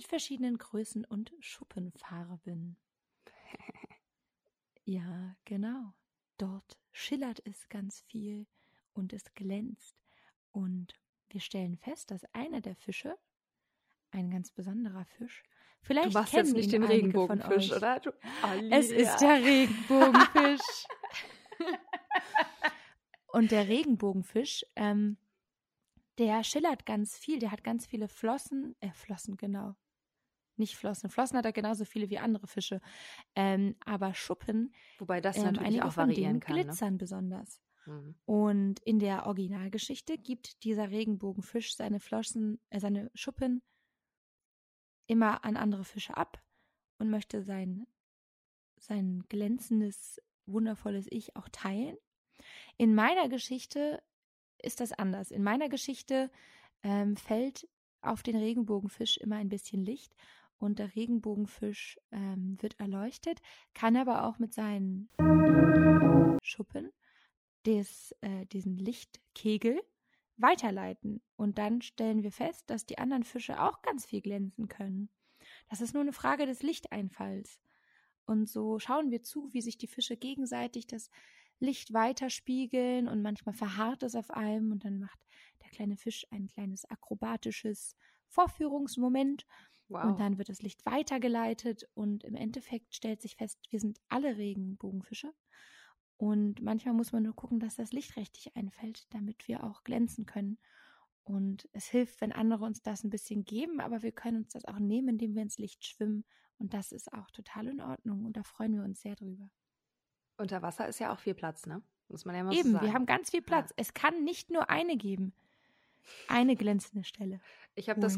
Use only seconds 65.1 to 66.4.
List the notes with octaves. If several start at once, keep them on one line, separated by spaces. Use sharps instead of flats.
E2 D#4
C#3 E3
E2
C#3 E3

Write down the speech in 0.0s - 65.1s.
verschiedenen Größen und Schuppenfarben. ja, genau. Dort schillert es ganz viel und es glänzt. Und wir stellen fest, dass einer der Fische, ein ganz besonderer Fisch, vielleicht du machst kennen jetzt nicht den Regenbogenfisch, oder? Du, Es ist der Regenbogenfisch. Und der Regenbogenfisch, ähm, der schillert ganz viel, der hat ganz viele Flossen, äh, Flossen, genau. Nicht Flossen. Flossen hat er genauso viele wie andere Fische. Ähm, aber Schuppen, Wobei das ähm, natürlich auch variieren kann. Ne? glitzern besonders. Mhm. Und in der Originalgeschichte gibt dieser Regenbogenfisch seine Flossen, äh, seine Schuppen immer an andere Fische ab und möchte sein, sein glänzendes, wundervolles Ich auch teilen. In meiner Geschichte ist das anders. In meiner Geschichte ähm, fällt auf den Regenbogenfisch immer ein bisschen Licht und der Regenbogenfisch ähm, wird erleuchtet, kann aber auch mit seinen